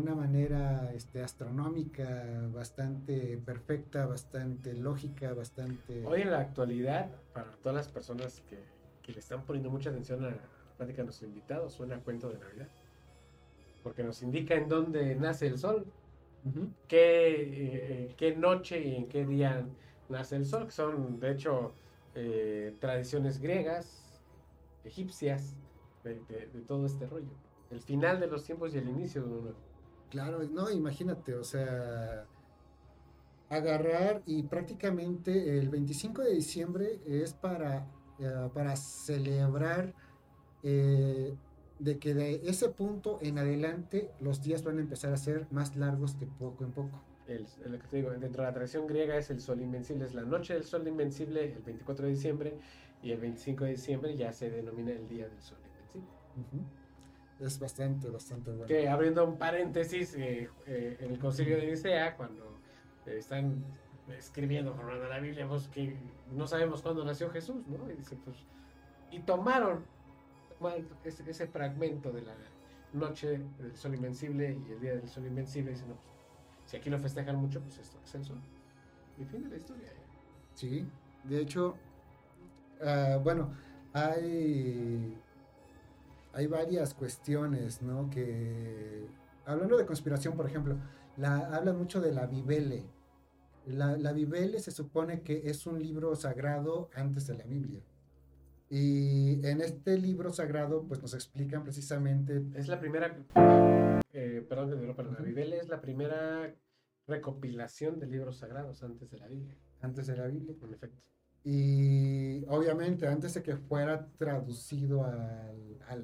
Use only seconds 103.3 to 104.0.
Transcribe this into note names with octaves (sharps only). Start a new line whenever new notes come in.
A2 F3 A3 D4 F4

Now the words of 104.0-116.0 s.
eh, perdón que la. Bibele es la primera recopilación de libros sagrados antes de la Biblia. Antes de la Biblia. En efecto. Y obviamente antes de que fuera traducido al, al,